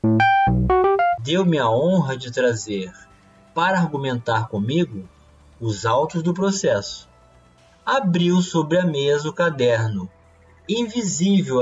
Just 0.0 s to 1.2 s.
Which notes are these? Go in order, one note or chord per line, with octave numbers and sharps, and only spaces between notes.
A2
G5
B1
F#4
G4
F5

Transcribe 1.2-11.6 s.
deu-me a honra de trazer, para argumentar comigo, os autos do processo. Abriu sobre a mesa o caderno, invisível